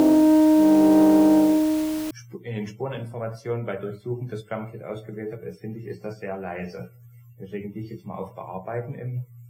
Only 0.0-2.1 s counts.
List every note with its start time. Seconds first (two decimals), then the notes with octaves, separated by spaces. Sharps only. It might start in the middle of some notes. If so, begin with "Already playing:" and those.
Already playing: F2 C3 E3 D#4
0.55 G2 D3 G3